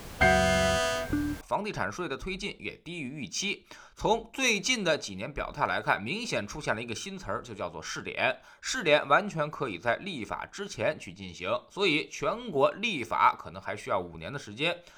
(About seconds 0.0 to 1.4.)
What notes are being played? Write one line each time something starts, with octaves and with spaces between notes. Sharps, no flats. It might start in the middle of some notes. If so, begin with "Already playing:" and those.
C#2 F#2 F#3 B3 E5 F#5 G6 C7
D#1 D4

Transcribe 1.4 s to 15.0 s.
房地产税的推进也低于预期。从最近的几年表态来看，明显出现了一个新词儿，就叫做试点。试点完全可以在立法之前去进进行，所以全国立法可能还需要五年的时间。